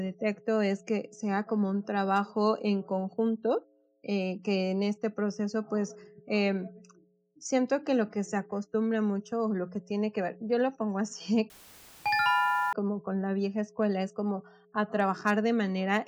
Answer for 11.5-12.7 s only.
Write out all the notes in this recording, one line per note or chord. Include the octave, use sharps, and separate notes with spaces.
G#5
A6
F6
B5